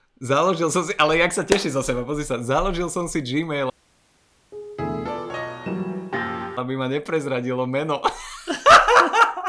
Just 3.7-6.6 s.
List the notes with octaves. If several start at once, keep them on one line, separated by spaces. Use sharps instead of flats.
G#4
E1 D2 E4 G#4
B3 F4 A4 D5
B1 C#5 D#5
E3 F#3 G3 A#3 E7
F#2 A#2 F3 G4 E6 G6 A6 A#6